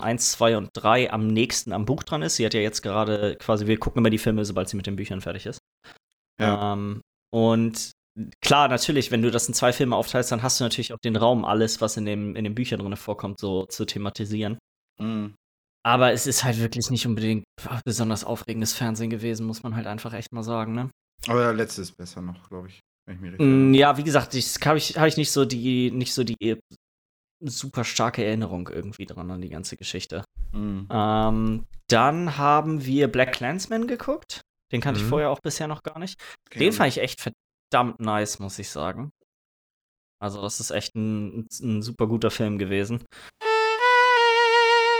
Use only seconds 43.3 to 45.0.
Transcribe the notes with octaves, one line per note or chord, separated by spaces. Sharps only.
A4
B4
A#4